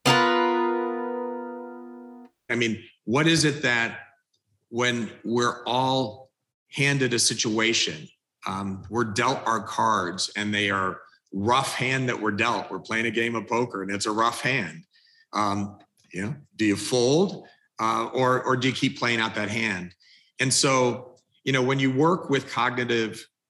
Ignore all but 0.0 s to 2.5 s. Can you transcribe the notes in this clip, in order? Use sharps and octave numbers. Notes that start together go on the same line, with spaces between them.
B3 F4 A#4 B4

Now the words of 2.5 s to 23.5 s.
I mean, what is it that when we're all handed a situation, um, we're dealt our cards and they are rough hand that we're dealt. We're playing a game of poker and it's a rough hand. Um, know, do you fold uh, or or do you keep playing out that hand? And so, you know, when you work with cognitive